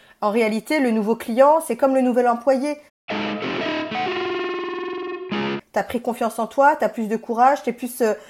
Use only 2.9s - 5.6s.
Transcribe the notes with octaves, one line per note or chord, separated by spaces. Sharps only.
G#3 D#4 A4 D#5 F5
C4 F4 G4 A4
D#4 F4 D#5 E5
A3 F#5
F4 F#4
G#3 F4 G#4